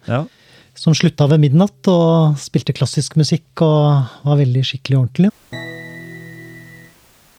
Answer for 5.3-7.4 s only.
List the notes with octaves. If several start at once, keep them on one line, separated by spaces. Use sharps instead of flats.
B2 E3 A#6 B6